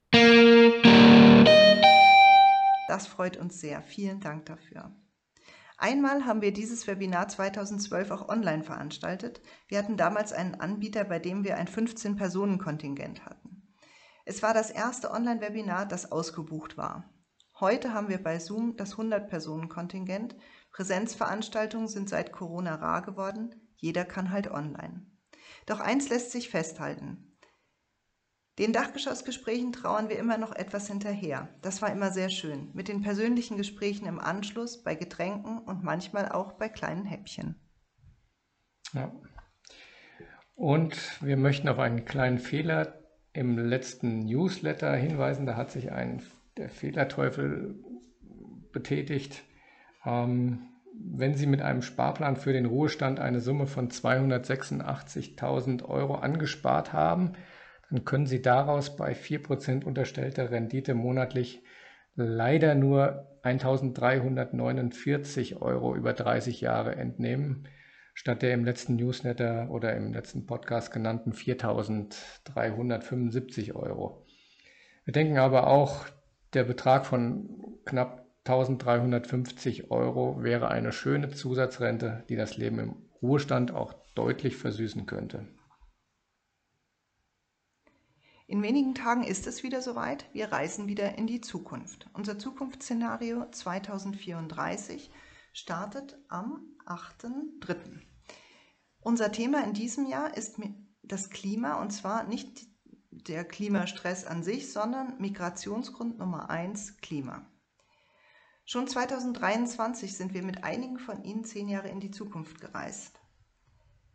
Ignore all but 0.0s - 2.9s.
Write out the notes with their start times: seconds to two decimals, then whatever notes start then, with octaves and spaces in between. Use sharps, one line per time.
0.14 A#3
0.85 G3 A#3
1.47 D#5
1.84 G5